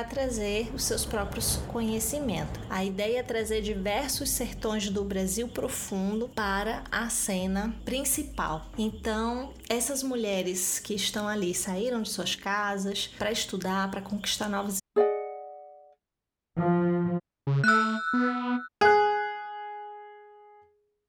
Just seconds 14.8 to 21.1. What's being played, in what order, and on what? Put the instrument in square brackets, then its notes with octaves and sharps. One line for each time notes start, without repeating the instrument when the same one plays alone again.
[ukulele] G#4 D5 D#5 F#5
[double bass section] F3
[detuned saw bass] C#3
[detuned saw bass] A3 [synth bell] E6 F#6
[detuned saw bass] B3
[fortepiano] G#4 F#6